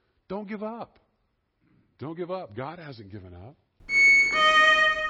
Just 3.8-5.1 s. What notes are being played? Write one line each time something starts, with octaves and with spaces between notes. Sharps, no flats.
C#7
D#5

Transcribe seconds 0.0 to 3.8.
don't give up. Don't give up. God hasn't given up.